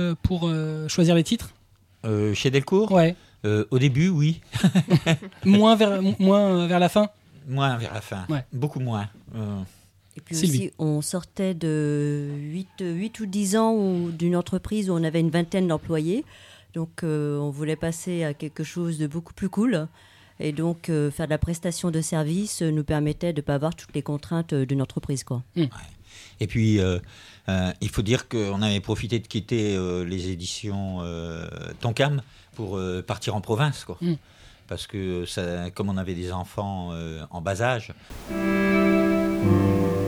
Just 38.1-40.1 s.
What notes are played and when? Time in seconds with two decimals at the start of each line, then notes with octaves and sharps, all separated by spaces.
38.29 G3 E4
39.39 G2 F3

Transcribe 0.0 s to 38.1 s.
pour choisir les titres? Chez Delcourt, Ouais. Euh, au début, oui, moins, vers, moins vers la fin? Moins vers la fin, Ouais. beaucoup moins. Euh, Et puis Sylvie. aussi, on sortait de 8, 8 ou 10 ans d'une entreprise où on avait une vingtaine d'employés. Donc, euh, on voulait passer à quelque chose de beaucoup plus cool. Et donc, euh, faire de la prestation de service nous permettait de ne pas avoir toutes les contraintes d'une entreprise. Quoi. Et puis, euh, euh, il faut dire qu'on avait profité de quitter euh, les éditions euh, Tonkam pour euh, partir en province. Quoi. Mm. Parce que, ça, comme on avait des enfants euh, en bas âge,